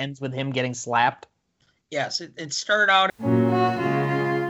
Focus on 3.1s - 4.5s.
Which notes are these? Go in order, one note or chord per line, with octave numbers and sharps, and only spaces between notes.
A#2 F#3 C#4
F#4
C#3 G#3 F4
F4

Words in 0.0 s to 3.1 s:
ends with him getting slapped. Yes, it, it started out.